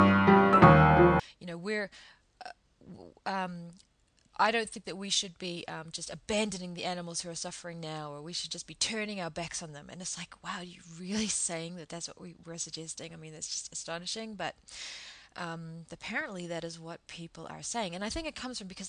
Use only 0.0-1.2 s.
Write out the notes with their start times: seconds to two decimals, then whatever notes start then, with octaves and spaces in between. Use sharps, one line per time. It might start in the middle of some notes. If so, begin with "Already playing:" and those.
Already playing: G2 C#6 D#6
0.27 G3
0.53 E6
0.62 D#2 C#6 D#6
0.97 F3